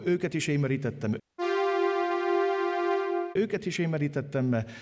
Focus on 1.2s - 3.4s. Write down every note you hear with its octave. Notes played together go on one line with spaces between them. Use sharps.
F4 G4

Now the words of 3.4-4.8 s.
őket is én merítettem be,